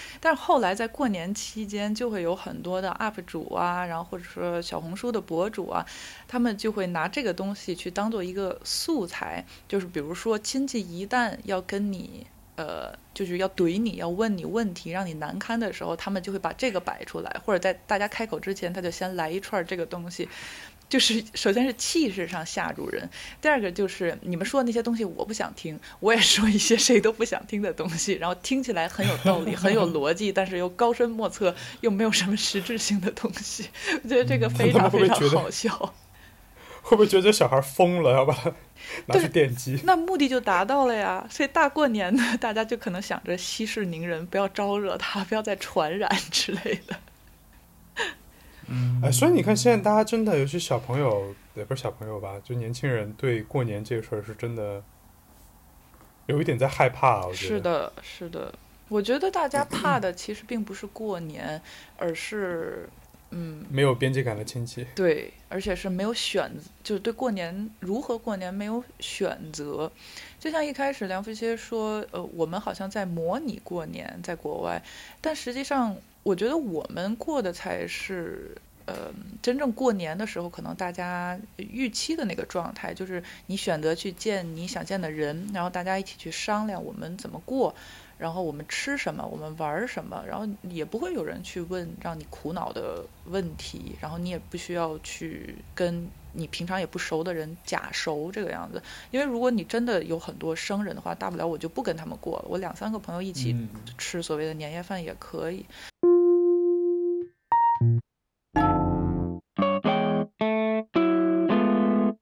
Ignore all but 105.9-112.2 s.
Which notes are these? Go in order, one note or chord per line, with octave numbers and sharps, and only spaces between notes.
F4
A#5
A#2
F#1 F2 D3 D#4 F5 A5 E6
G2 C#5
E2 G#3 D4 C#5 G5
A3
F#3 E4
F#3 G#3 A3 B3 F4